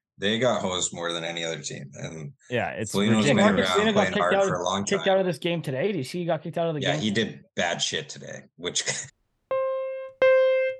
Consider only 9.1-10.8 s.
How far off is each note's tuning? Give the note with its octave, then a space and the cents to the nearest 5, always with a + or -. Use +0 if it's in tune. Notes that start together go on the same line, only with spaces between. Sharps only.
C5 +15
C5 -5